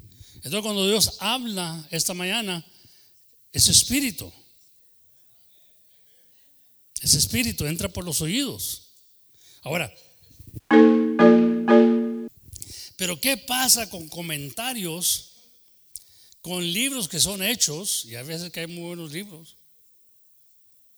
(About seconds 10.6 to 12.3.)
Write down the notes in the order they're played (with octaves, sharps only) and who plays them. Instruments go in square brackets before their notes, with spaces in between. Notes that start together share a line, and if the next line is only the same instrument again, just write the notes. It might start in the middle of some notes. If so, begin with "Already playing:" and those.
[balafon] A#3 D#4 A4 C5
F3 A#3 F4 A4 D5
A#3 F4 A4 D5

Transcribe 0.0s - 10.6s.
Entonces cuando Dios habla esta mañana, es espíritu. Es espíritu, entra por los oídos. Ahora,